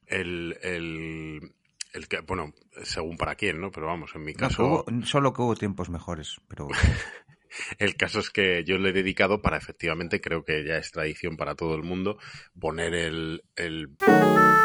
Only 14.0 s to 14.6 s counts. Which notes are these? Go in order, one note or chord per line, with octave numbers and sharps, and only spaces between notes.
G4
D#3 F#3 A3 F#4
G#4
A4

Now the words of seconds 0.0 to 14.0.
el, el, el que, bueno, según para quién, ¿no? Pero vamos, en mi No, caso, hubo- solo que hubo tiempos mejores, pero El caso es que yo le he dedicado para efectivamente, creo que ya es tradición para todo el mundo, poner el, el,